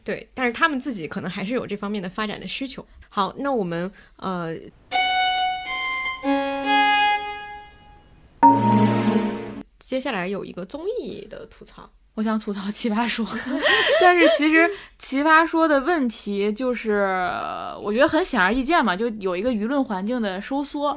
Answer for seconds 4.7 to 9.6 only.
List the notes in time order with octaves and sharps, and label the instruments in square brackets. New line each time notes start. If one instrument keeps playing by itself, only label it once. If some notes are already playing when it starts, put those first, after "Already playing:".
[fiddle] F#5
C6
C#4
G#4
[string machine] A#2 G#3 A3 [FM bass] C#4 [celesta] A#5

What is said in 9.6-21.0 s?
接下来有一个综艺的吐槽，我想吐槽奇葩说，但是其实奇葩说的问题就是，呃我觉得很显而易见嘛，就有一个舆论环境的收缩。